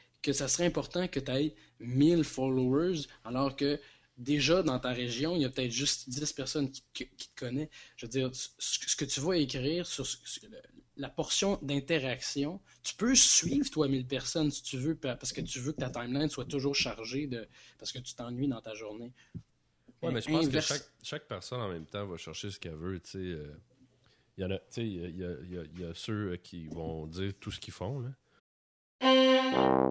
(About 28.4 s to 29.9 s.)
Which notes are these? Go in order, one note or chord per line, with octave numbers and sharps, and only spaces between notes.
C4
C2